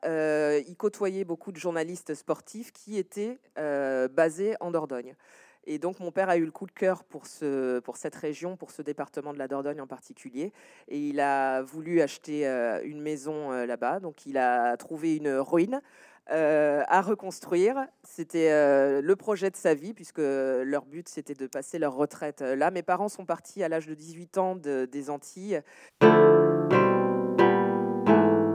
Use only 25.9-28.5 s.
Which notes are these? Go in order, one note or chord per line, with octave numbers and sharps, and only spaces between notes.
D3 F3 A3 E4
B2 G3 C4
A#2 G3 B3
G#2 E3 A3